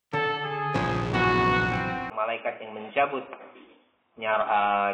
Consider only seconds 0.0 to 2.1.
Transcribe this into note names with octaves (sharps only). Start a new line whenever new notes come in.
D3 A4
G#4
A#1 C#3 F3 G#3
F#2 E3 B3 F#4
C4